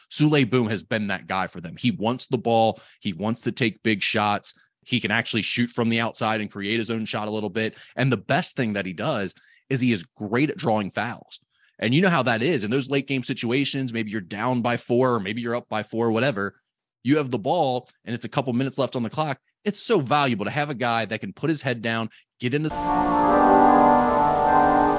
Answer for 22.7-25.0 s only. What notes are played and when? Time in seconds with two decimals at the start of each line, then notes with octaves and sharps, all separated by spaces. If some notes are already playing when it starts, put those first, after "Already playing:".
Already playing: F3 A#3 D4
22.86 F#3 F#4
23.12 A4
23.19 G#4
23.27 D#3 G3 G#3 B3 D4 G4
23.66 G#3 G#4
24.06 D#3 G#3 A3 B3 D4 A4
24.46 C4 C5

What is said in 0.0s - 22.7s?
Souley Boum has been that guy for them. He wants the ball, he wants to take big shots. He can actually shoot from the outside and create his own shot a little bit. And the best thing that he does is he is great at drawing fouls. And you know how that is in those late game situations. Maybe you're down by four, or maybe you're up by four, whatever. You have the ball and it's a couple minutes left on the clock. It's so valuable to have a guy that can put his head down, get into